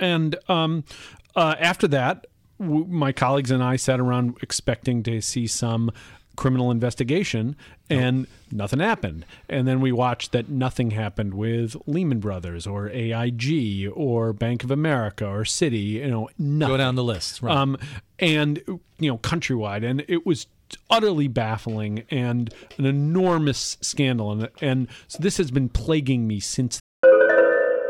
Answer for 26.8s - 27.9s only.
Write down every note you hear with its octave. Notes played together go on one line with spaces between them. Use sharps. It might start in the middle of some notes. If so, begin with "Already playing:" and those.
C5
A4
C#5
D#5
B4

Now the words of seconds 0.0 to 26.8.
And um, uh, after that, w- my colleagues and I sat around expecting to see some criminal investigation, and nothing happened. And then we watched that nothing happened with Lehman Brothers or AIG or Bank of America or Citi. You know, nothing Go down the list. Right. um, and you know countrywide, and it was utterly baffling and an enormous scandal, and, and so this has been plaguing me since